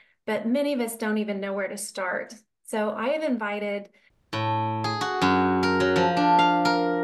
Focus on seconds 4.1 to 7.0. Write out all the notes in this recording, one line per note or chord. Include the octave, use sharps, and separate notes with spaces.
A2
G#4
F#4
F#2
A#4
F#3
F3
D4
F5
A#4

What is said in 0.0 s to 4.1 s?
But many of us don't even know where to start. So I have invited